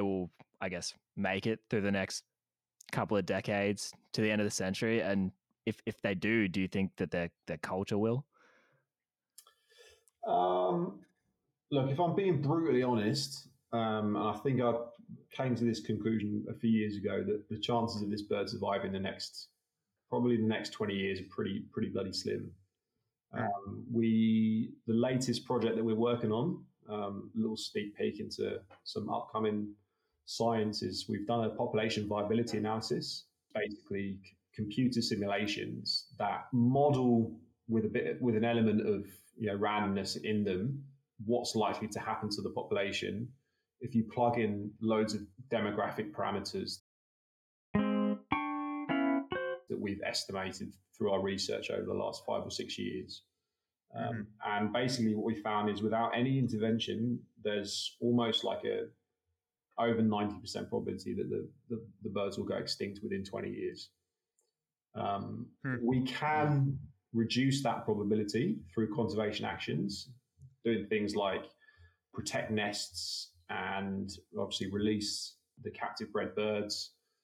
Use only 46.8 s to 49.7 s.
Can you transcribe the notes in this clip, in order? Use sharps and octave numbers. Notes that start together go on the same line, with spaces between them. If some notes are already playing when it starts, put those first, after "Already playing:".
G#3 C4
D4 G5 C#6
B3 C#4 E4 F5
F#4 C5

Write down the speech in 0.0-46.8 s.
will, I guess, make it through the next couple of decades to the end of the century? And if if they do, do you think that their their culture will? Um, look, if I'm being brutally honest, um, and I think I came to this conclusion a few years ago that the chances of this bird surviving the next, probably the next 20 years, are pretty pretty bloody slim. Um, we the latest project that we're working on, um, a little sneak peek into some upcoming science is we've done a population viability analysis, basically computer simulations that model with a bit with an element of you know randomness in them what's likely to happen to the population if you plug in loads of demographic parameters